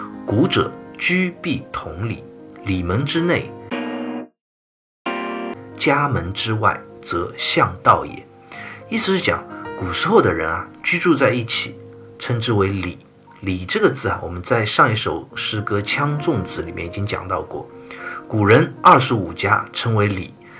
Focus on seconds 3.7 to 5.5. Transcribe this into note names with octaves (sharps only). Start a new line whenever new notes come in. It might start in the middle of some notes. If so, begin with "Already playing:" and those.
B1 B2 F#3 A#3 D#4
A#2 G3 C4 F4